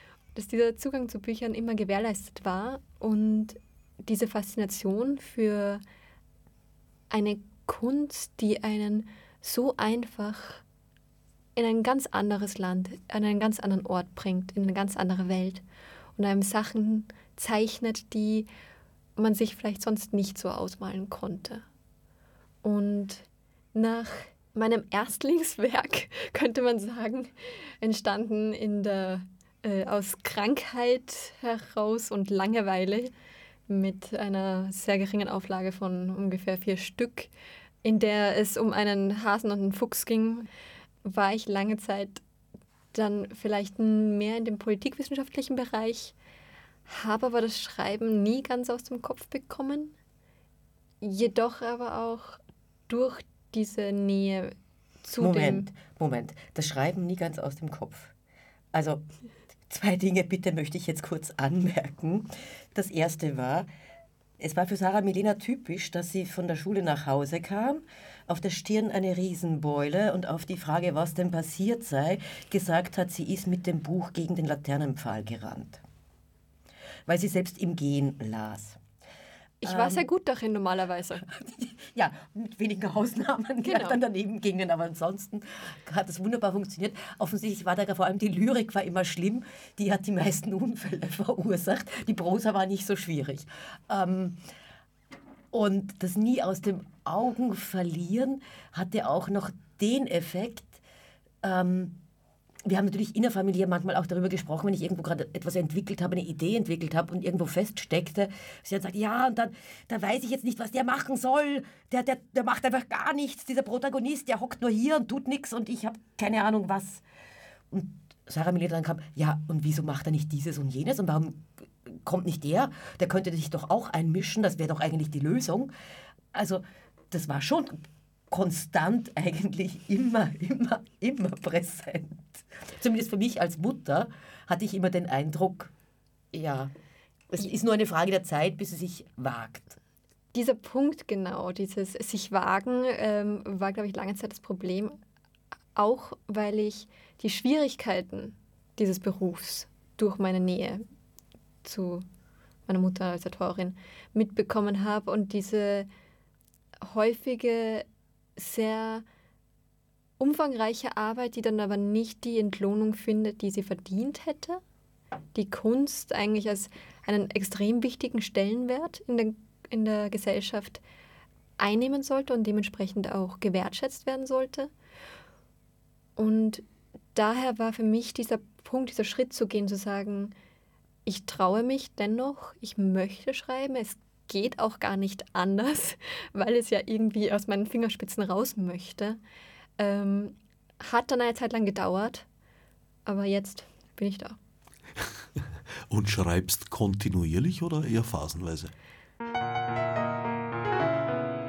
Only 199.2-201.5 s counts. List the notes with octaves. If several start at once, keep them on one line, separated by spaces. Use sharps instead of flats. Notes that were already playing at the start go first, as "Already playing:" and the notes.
Already playing: A#3
F#5
A#2
F#5
A#2
E5
A#3 D#5
A#3
A#2
G#4
F#4
C#3 E4
B3